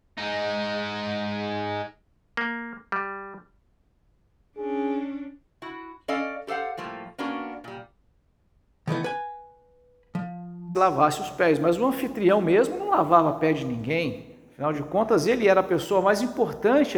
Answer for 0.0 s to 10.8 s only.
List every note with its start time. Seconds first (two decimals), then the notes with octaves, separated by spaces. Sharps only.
0.18 G#3 D#4
2.37 A#3
2.92 G3
4.58 C#4 D4 G#4
5.62 E4 F#4
6.08 C#4 A4 D5 D#5 F5
6.47 G4 A4 C5 F5 F#5
6.77 A2 F3 G3 A3 A#3
7.18 A#3 B3 C#4 D4 F#4 A#4
7.64 A#2 G3
8.87 D#3 E3 A3 B3
9.04 B4 G#5
10.15 F3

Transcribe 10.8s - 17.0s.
lavasse os pés, mas o anfitrião mesmo não lavava pé de ninguém, afinal de contas ele era a pessoa mais importante